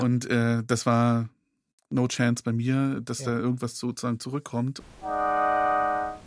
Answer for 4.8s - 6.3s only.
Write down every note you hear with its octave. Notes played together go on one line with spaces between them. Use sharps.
G#3 D#4 D5 F#5